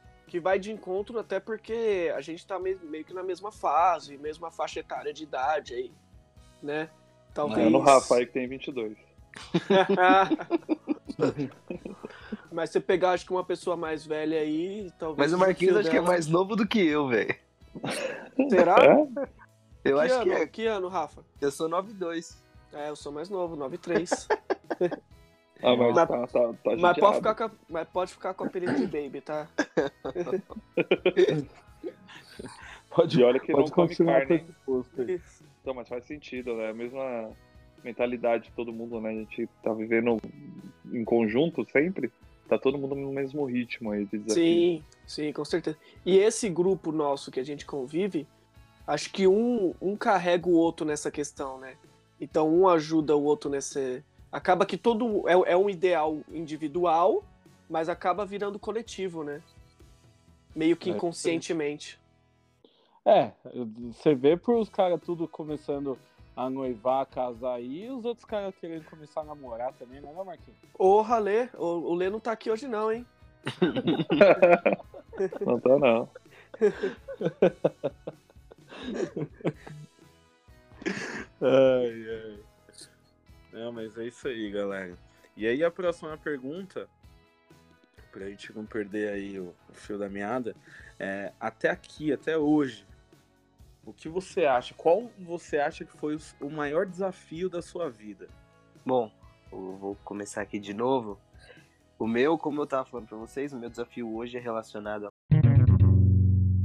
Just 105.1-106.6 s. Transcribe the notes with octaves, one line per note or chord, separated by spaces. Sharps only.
B2 D#3
A#2 C#3
G#2 B2
F#2 A#2
F#2 A#2